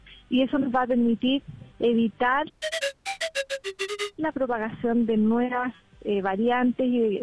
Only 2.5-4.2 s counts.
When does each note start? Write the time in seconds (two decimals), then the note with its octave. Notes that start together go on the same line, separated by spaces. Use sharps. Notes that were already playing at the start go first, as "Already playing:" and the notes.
2.62 D#5
2.72 E5
2.82 C#5
3.06 G5
3.21 E5
3.35 C#5
3.50 C#5
3.64 G4
3.79 G4
3.89 G#4
3.99 G#4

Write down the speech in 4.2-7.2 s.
la propagación de nuevas eh, variantes y